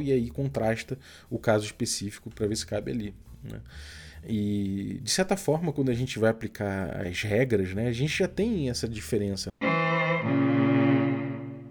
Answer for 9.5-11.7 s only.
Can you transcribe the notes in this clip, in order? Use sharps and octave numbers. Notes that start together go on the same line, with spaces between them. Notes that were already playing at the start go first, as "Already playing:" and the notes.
E3 C5
A#2 C#3